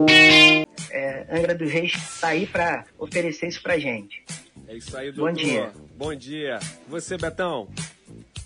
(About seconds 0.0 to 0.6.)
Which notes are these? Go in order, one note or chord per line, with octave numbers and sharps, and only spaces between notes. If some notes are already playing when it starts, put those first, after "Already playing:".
Already playing: D#3
F#4
F4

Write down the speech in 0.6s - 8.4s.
é, Angra dos Reis está aí para oferecer isso para gente. É isso aí, doutor. Bom dia. Bom dia. Você, Betão?